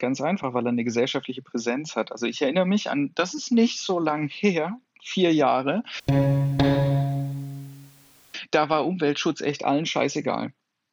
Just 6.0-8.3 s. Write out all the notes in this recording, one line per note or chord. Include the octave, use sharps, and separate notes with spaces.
C#3
C#3